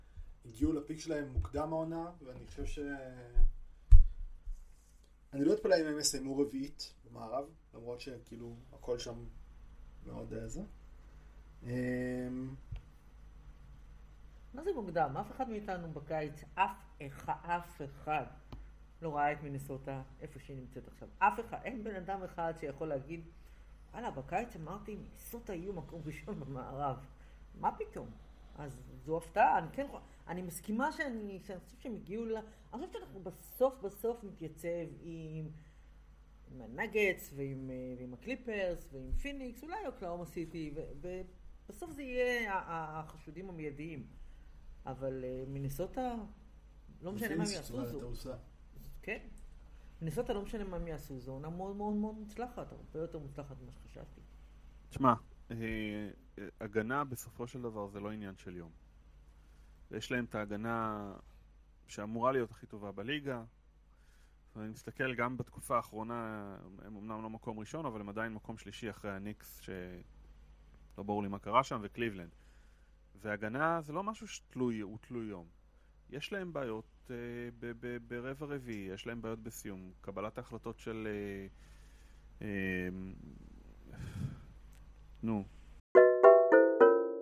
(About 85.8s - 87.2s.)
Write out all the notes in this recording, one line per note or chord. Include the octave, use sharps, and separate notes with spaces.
F#4 B4 D#5
G4 B4 E5 G5 C6
E4 A4 C5
C#4 F4 A#4 C#5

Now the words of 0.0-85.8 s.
הגיעו לפיק שלהם מוקדם העונה, ואני חושב ש... אני לא אתפלא אם הם יסיימו רביעית במערב, למרות שכאילו הכל שם מאוד אה, זה. אה, מה זה מוקדם? אף אחד מאיתנו בקיץ, אף אחד, אף אחד לא ראה את מינסוטה איפה שהיא נמצאת עכשיו. אף אחד, אין בן אדם אחד שיכול להגיד, וואלה, בקיץ אמרתי, מינסוטה יהיו מקום ראשון במערב. מה פתאום? אז זו הפתעה, אני כן, אני מסכימה שאני, שאני חושב שהם הגיעו ל... אני חושבת שאנחנו בסוף בסוף נתייצב עם, עם הנגטס ועם, ועם הקליפרס ועם פיניקס, אולי אוקלהומה סיטי, ובסוף זה יהיה החשודים המיידיים. אבל אה, מינסוטה, לא משנה מה הם יעשו זו. כן. מינסוטה לא משנה מה הם יעשו, זו עונה מאוד מאוד מאוד מוצלחת, הרבה יותר מוצלחת ממה שחשבתי. תשמע, אה, הגנה בסופו של דבר זה לא עניין של יום. יש להם את ההגנה שאמורה להיות הכי טובה בליגה. אני מסתכל גם בתקופה האחרונה, הם אמנם לא מקום ראשון, אבל הם עדיין מקום שלישי אחרי הניקס, שלא ברור לי מה קרה שם, וקליבלנד. והגנה זה לא משהו שתלוי, הוא תלוי יום. יש להם בעיות אה, ברבע רביעי, יש להם בעיות בסיום. קבלת ההחלטות של... אה, אה, נו,